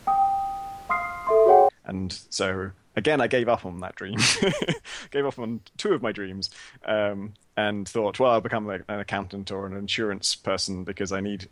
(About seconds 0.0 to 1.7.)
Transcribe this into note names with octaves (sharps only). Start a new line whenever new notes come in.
G5 D#6
F5 C6 D#6 F6 C7
A4 E5 C6
F#4 G#4 C#5 F#5 G5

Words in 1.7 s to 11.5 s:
And so again, I gave up on that dream, gave up on two of my dreams, um, and thought, well, I'll become an accountant or an insurance person because I need